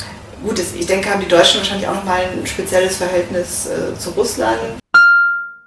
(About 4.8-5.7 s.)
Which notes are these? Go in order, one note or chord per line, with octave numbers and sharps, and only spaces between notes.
F6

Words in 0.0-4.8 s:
gut, ich denke, haben die Deutschen wahrscheinlich auch nochmal ein spezielles Verhältnis äh, zu Russland,